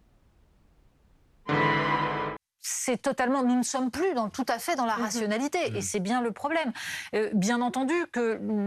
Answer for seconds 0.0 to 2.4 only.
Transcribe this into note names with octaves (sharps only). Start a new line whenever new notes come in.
G#1 G#2 D3 E3 B5 C6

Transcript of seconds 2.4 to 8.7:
c'est totalement, nous ne sommes plus dans, tout à fait dans la mhm. rationalité, et mhm. c'est bien le problème. Euh, bien entendu que